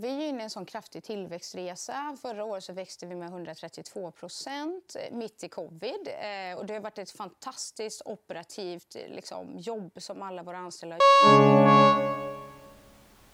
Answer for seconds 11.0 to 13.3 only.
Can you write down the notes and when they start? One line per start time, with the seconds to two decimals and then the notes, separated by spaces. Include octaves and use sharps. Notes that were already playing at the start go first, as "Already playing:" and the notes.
Already playing: C#5
11.24 C#3 G#3 D4
11.64 C#5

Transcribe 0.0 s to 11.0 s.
Vi är inne i en sån kraftig tillväxtresa. Förra året så växte vi med 132 procent mitt i covid. Eh, och det har varit ett fantastiskt operativt liksom, jobb som alla våra anställda har